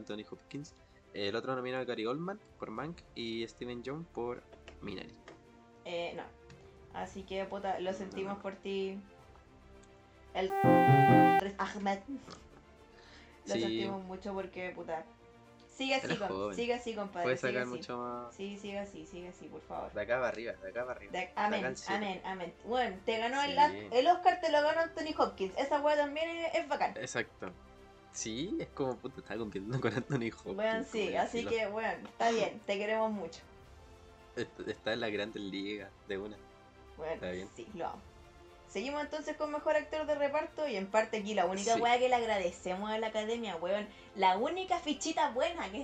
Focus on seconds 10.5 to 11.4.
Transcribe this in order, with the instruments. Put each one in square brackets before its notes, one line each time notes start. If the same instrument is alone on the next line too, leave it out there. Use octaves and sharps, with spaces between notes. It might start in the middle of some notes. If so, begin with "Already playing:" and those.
Already playing: [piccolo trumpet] G4
[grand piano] F3 C4 D#4
C#3
F3 C4 D#4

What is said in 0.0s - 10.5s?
Anthony Hopkins. El otro nominado es Gary Oldman por Mank y Steven Yeun por Minari. Eh, no. Así que, puta, lo sentimos por ti. El